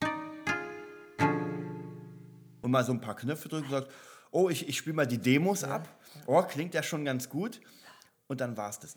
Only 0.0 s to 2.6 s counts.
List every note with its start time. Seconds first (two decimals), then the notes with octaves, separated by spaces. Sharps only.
0.02 D#4 D5
0.47 F4 G#4
1.19 B2 D3 F3 C#4 G#4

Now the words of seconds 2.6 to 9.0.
und mal so ein paar Knöpfe drückt und sagt, oh, ich, ich spiele mal die Demos ab. Oh, klingt ja schon ganz gut. und dann war es das.